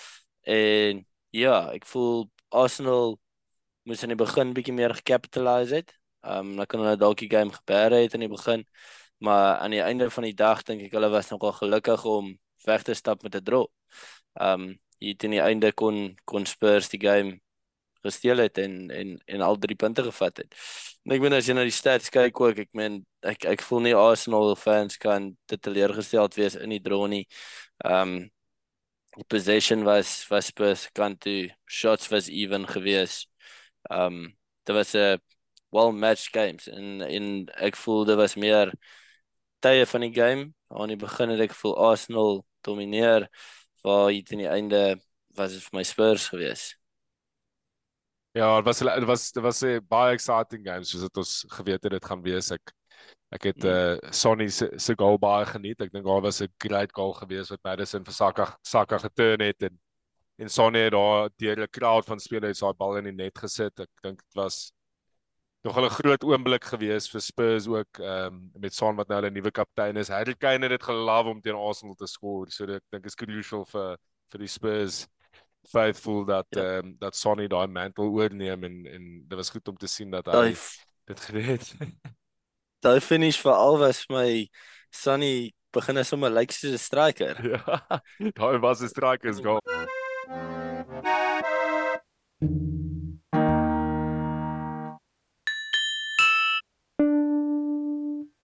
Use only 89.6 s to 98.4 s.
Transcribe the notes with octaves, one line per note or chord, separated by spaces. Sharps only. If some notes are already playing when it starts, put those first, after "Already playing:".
E2 B4 F6
C5
E2 C4
D#2 C3
D#4 F#4 F#5 G#5 A#5
D#4 C5 E5
E2 D3 D#3
D#3 A#3 D#4
D#2
A6
A6 G7
E6 E7
D4